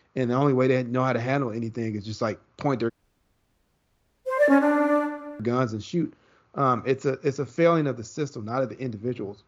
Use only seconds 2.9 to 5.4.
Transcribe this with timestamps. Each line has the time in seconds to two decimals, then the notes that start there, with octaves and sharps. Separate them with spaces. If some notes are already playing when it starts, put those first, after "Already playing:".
4.27 C5
4.38 D5
4.49 C#4
4.60 D4